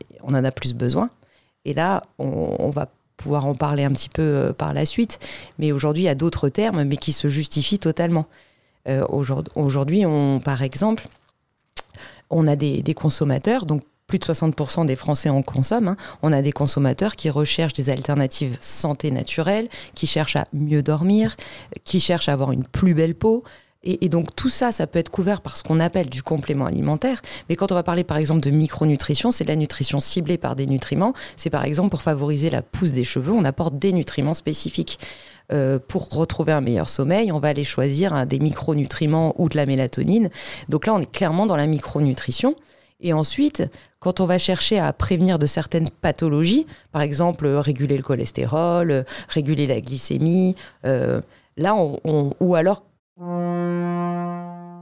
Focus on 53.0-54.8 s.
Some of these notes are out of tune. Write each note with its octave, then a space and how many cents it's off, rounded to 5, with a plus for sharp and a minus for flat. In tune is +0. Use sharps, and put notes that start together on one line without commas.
F3 -5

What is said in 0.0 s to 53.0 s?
on en a plus besoin. Et là, on, va pouvoir en parler un petit peu euh, par la suite. Mais aujourd'hui, il y a d'autres termes, mais qui se justifient totalement. Euh, aujourd'hui, par exemple, on a des, consommateurs, donc plus de 60% des Français en consomment. Hein. On a des consommateurs qui recherchent des alternatives santé naturelle, qui cherchent à mieux dormir, qui cherchent à avoir une plus belle peau, et, donc tout ça, ça peut être couvert par ce qu'on appelle du complément alimentaire. Mais quand on va parler par exemple de micronutrition, c'est de la nutrition ciblée par des nutriments. C'est par exemple pour favoriser la pousse des cheveux, on apporte des nutriments spécifiques. Euh, pour retrouver un meilleur sommeil, on va aller choisir hein, des micronutriments ou de la mélatonine. Donc là, on est clairement dans la micronutrition. Et ensuite, quand on va chercher à prévenir de certaines pathologies, par exemple réguler le cholestérol, réguler la glycémie, euh, là, on, ou alors